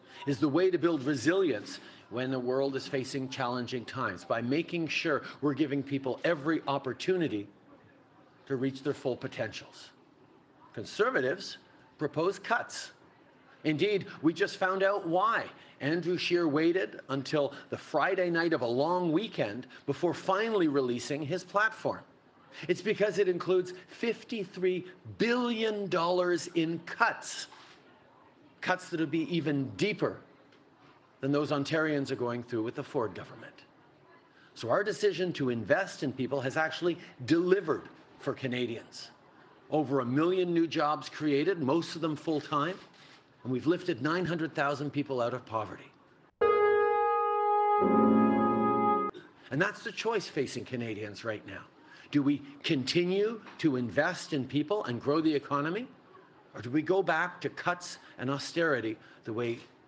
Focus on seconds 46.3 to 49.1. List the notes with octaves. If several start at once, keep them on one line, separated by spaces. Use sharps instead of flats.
G#4 A#4
G3 A3 C4 C#4 F4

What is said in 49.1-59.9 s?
And that's the choice facing Canadians right now. Do we continue to invest in people and grow the economy? Or do we go back to cuts and austerity the way